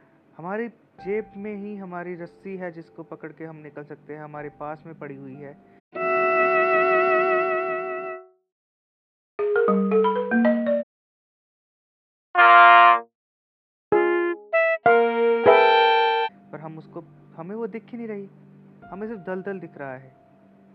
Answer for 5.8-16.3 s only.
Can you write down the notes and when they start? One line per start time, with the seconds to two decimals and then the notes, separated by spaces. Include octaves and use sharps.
5.97 F#4 E5
9.39 G#4
9.56 A#4
9.68 G3
9.91 A4
10.04 B5
10.16 B4
10.31 A#3
10.45 D#5
10.67 D5
12.36 A#2 A#3 F4
13.92 F4 G#4
14.53 E5
14.86 A#3 A#4 F5
15.46 G#4 B4 E5 G5 A5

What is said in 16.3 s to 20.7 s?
पर हम उसको, हमें वो दिख ही नहीं रही। हमें सिर्फ़ दलदल दिख रहा है।